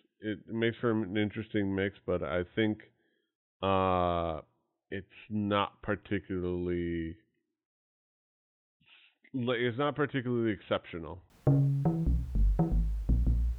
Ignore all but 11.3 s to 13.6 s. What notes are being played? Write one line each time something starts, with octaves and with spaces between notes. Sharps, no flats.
C#3
E3
B1
G1
E3
G#1
A#1
A#1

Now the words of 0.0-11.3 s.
it makes for an interesting mix but i think uh it's not particularly it's not particularly exceptional.